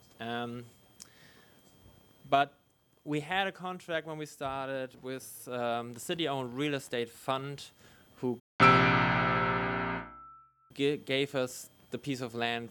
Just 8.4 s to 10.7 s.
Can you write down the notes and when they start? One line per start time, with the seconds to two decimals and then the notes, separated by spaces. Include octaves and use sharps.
8.60 A#1 C3 E6 D7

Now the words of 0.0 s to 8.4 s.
Um, but we had a contract when we started with um, the city-owned real estate fund, who